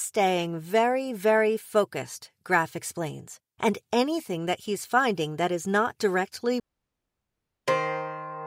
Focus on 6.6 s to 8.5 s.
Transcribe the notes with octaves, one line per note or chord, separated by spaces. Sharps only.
D#3 C5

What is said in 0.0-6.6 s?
staying very, very focused, Graff explains, and anything that he's finding that is not directly